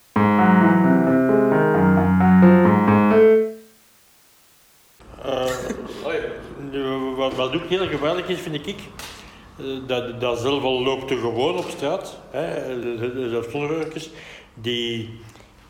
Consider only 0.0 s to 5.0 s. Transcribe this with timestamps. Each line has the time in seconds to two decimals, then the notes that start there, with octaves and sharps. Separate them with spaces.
0.16 G#2
0.38 F#3
0.61 E3
0.84 C3
1.07 C3
1.29 G#3
1.52 D#3
1.74 F#2
1.97 F#2
2.20 F#3
2.42 F3
2.65 G#2
2.88 G#2
3.11 A3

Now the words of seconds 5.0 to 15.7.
eh, Allee, wat, wat ook heel gevaarlijk is, vind ik... eh, dat, dat zelf al loopt er gewoon op straat. Hè, de- de- de zelfstandigeurkes, die,